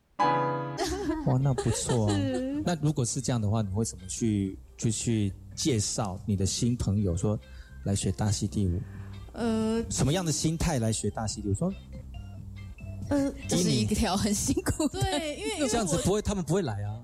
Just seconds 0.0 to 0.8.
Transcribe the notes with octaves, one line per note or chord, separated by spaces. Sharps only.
C#3 E3 B3 D4 G#5 B5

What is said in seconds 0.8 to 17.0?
哇，那不错啊 是。那如果是这样的话，你会怎么去就去介绍你的新朋友说来学大溪地舞？呃什么样的心态来学大溪地舞？说呃，这是一条很辛苦的，对，因为这样子不会，他们不会来啊。